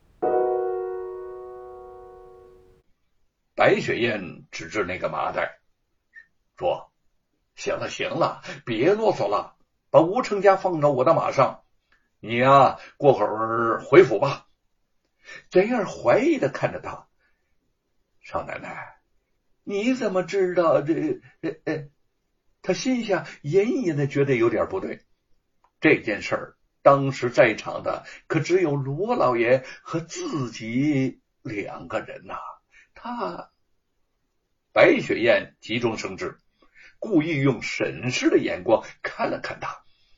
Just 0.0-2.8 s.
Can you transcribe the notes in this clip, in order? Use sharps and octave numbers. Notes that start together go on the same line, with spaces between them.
F#4 A#4 B4 D#5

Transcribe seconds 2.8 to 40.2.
白雪燕指着那个麻袋说：“行了，行了，别啰嗦了。”把吴成家放到我的马上，你呀，过会儿回府吧。贼儿怀疑的看着他，少奶奶，你怎么知道这？呃呃，他心下隐隐的觉得有点不对。这件事儿，当时在场的可只有罗老爷和自己两个人呐。他，白雪燕急中生智。故意用审视的眼光看了看他，